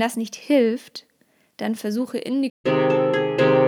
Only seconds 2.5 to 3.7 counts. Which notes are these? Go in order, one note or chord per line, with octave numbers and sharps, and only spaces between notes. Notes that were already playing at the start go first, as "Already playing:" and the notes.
C3 D#3 G#3
A4
G#4
C3 D#3 G#3 C5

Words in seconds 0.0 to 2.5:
das nicht hilft, dann versuche in die